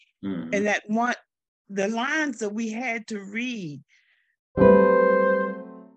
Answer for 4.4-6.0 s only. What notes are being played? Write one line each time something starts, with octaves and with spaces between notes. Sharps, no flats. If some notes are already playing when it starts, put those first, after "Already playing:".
F#3 G3 A3 C4 B4 C5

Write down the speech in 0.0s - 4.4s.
mm-hmm. and that one the lines that we had to read,